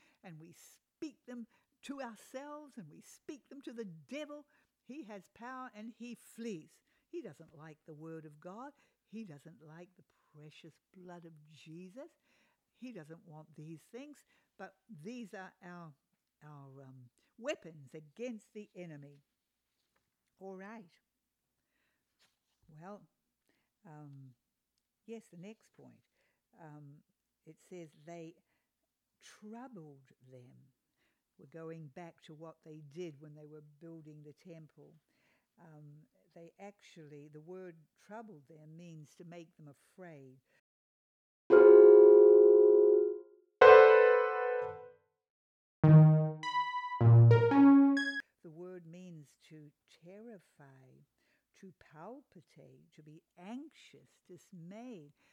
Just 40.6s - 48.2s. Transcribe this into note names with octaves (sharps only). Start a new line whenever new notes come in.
F4 F#4 G#4 C5 F6
A4 B4 C5 D5 F#5
D#3
B5
A#2
A#4
C#4
G#6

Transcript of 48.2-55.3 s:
The word means to terrify, to palpitate, to be anxious, dismayed.